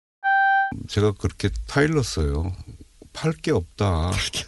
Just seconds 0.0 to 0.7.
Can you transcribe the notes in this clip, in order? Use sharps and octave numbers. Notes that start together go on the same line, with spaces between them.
G5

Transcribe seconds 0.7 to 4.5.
제가 그렇게 타일렀어요. 팔게 없다.